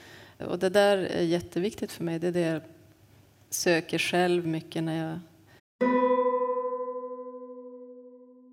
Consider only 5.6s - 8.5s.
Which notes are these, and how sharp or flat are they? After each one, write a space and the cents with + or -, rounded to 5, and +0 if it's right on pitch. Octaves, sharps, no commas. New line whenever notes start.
B3 +45 B4 +0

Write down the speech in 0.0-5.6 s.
Och det där är jätteviktigt för mig. Det är det jag söker själv mycket när jag